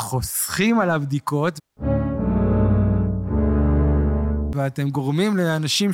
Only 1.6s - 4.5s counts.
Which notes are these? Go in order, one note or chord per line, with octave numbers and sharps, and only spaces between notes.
D2 A2 C#4
B1 G2 F#3 G#3 A3
D2 B2 D3 G#3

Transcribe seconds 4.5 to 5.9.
ואתם גורמים לאנשים